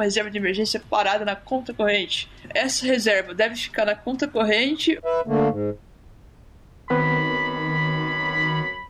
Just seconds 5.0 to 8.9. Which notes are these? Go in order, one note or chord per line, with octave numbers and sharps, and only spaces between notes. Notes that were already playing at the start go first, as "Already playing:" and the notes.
B4 E5
D3 A3 A#3
G#2
F#2 D#3 F#3 B3 C4 B4 B5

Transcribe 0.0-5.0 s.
a reserva de emergência parada na conta corrente, essa reserva deve ficar na conta corrente